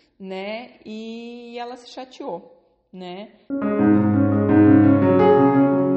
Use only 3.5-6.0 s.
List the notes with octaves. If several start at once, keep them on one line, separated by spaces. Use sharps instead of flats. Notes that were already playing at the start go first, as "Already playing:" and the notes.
Already playing: C#4
G#3
G#2
G#2
C#4
G#3
G#2
C#3
C#4
F#3
G#4
C#3
C#4
F#3